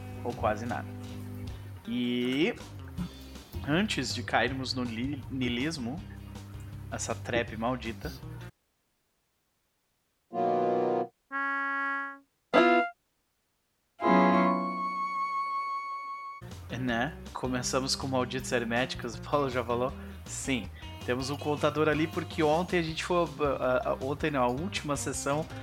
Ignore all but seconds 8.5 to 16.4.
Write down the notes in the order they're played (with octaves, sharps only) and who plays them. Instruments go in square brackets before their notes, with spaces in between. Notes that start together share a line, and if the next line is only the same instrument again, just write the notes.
[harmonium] B2 D#3 F#3 A#3 B3 F4
[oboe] C#4
[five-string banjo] B3 E4 F4 [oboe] F5
[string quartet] F#3 B3 C#4 E4 F4 G#4
C#6